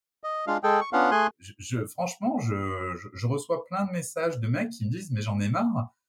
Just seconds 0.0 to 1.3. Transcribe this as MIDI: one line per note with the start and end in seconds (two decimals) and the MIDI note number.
0.24 0.45 75
0.47 0.57 56
0.47 0.57 62
0.47 0.57 65
0.47 0.57 77
0.63 0.80 56
0.63 0.80 68
0.63 0.80 69
0.63 0.80 79
0.81 0.90 85
0.93 1.11 59
0.93 1.11 61
0.93 1.11 62
0.93 1.11 65
0.93 1.11 77
0.93 1.11 78
1.11 1.27 57
1.11 1.27 68
1.11 1.27 80
1.11 1.27 84
1.11 1.27 90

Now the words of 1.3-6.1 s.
Je, franchement, je, je, reçois plein de messages de mecs qui me disent mais j'en ai marre.